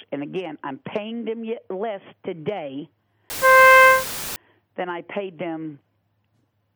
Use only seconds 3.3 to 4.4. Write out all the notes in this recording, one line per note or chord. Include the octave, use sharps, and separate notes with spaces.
C5